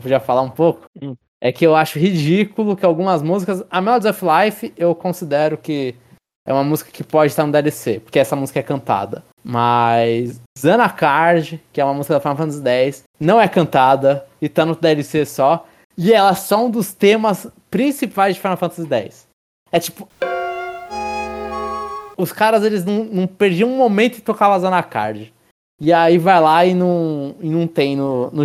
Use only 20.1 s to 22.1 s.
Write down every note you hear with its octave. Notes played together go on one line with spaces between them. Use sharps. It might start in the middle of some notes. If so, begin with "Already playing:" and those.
F#4 C5 F5
D2 G#4 G#5
C#6